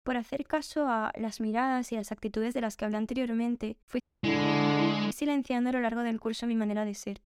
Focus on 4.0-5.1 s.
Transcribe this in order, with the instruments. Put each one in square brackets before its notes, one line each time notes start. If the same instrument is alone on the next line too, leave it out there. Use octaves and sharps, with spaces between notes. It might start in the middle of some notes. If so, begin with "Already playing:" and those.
[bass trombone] D3 [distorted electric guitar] G#3 [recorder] E4